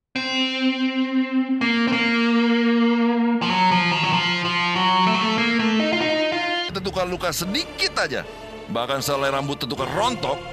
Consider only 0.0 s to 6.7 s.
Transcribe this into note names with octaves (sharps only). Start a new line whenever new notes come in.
C4
A#3
C4
A#3
F3
F#3
F3
D#3
F#3
F3
F3
F#3
A3
F#3
A3
A#3
A3
D#4
F4
D#4
F4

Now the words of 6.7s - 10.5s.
Tetuka luka sedikit aja, bahkan selai rambut Tetuka rontok,